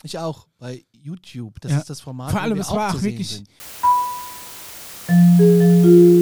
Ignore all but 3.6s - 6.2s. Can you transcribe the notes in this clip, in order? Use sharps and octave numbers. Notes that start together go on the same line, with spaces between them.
B5
F3
G#4
F3
F4